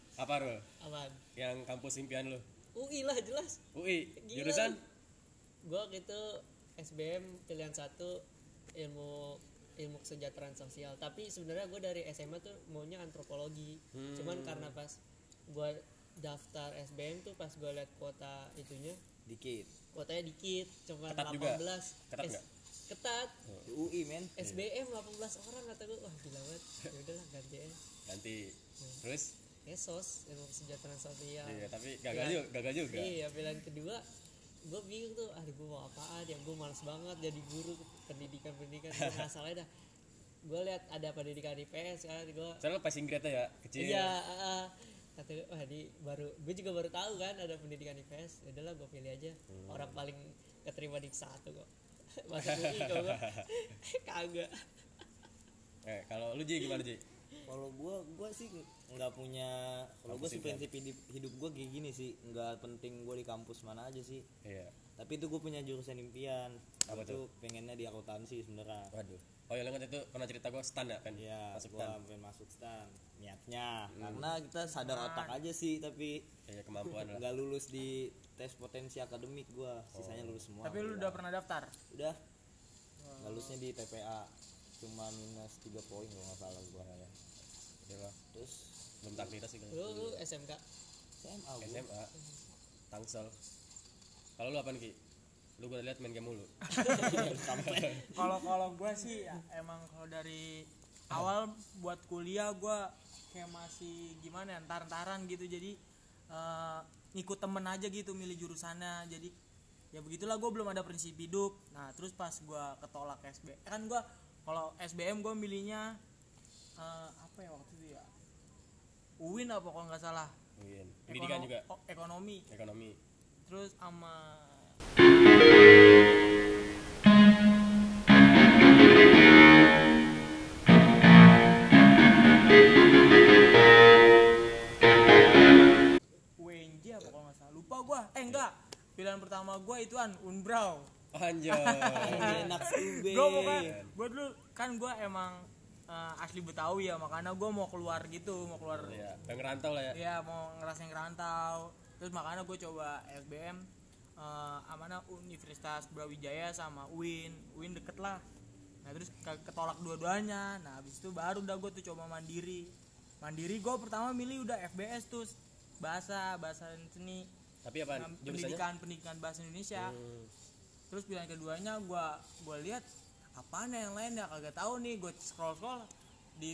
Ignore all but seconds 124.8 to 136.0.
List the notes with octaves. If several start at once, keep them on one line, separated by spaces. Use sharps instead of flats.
C#4 F4
D#4 G#4
A#4
D#4 G#4
G#3
G#3 C#4
A#3 D#4
C#4 F4
D#4 G#4
F4
D#4 G#4
A#3 D#4
F3 A#3
F3 A#3
G#3 C#4
A#3 D#4
A#3 D#4
D#4 G#4
C#4 F4
C#4 F4
D#4 G#4
D#4 G#4
F4 A#4
F4 A#4
D#4 G#4
C#4 F4